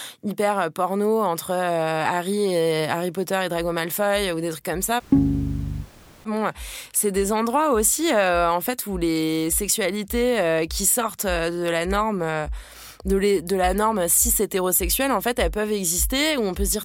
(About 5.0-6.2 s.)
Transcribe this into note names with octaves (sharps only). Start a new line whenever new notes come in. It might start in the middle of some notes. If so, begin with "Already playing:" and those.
G1 D2 C#4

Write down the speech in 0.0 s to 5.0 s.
hyper porno entre Harry et Harry Potter et Drago Malfoy ou des trucs comme ça.